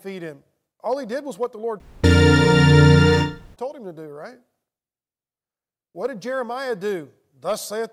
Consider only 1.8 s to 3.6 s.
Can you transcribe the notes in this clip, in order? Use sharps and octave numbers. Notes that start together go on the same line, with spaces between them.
F2 D3 A#4 A#5 F6 A6